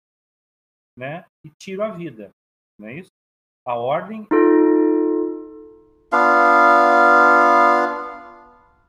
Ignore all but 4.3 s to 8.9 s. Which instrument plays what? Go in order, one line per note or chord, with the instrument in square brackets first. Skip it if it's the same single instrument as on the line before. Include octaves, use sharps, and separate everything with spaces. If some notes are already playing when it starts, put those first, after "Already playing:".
[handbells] D#4 F4 A4
[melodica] B3 D4 F4 F5